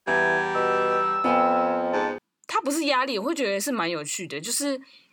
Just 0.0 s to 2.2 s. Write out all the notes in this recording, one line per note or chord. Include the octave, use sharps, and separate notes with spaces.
E2 E3 G3 G#5
B2 E6
F2 B3 G5 G#5
G#2 A5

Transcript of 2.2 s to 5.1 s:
它不是压力，我会觉得是蛮有趣的。就是